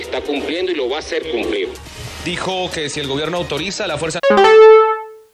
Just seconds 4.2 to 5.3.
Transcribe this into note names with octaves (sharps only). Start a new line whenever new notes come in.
C#5
G#3
G4
A4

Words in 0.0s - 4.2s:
está cumpliendo y lo va a hacer cumplir. Dijo que si el gobierno autoriza, la Fuerza